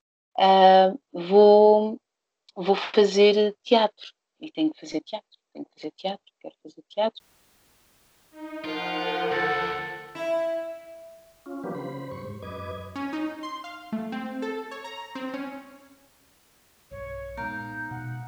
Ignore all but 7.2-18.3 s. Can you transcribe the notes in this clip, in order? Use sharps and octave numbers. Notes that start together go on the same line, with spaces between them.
D#4
F3 F4 A#4 F#5
D2 A4
E4
C#4 F4
F3 F#3 A#3 D4 G4 B4
C#3 C5 B5
G2 C5 C#6
G#2
F#2 B4 D#5 D6 G#6
C#4
D#4
C6
F5
A3
C4
A4
C#5
A#5
C4
C#4
B1 G2 C#5
A#2 G#3 B3 D#4 A#4 F5 G6
B2 F#5